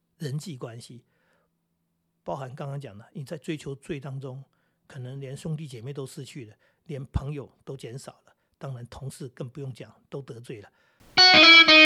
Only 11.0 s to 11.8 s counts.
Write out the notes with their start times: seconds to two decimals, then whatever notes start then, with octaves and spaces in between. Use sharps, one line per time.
11.18 F#4
11.34 D#4
11.43 E4
11.68 D#4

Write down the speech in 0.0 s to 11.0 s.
人际关系，包含刚刚讲的，你在追求最当中，可能连兄弟姐妹都失去了，连朋友都减少了，当然同事更不用讲，都得罪了。